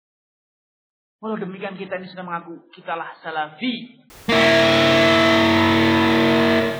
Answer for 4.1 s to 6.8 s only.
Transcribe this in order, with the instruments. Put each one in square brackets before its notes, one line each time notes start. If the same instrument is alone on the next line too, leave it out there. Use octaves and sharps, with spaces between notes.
[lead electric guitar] A#3 E4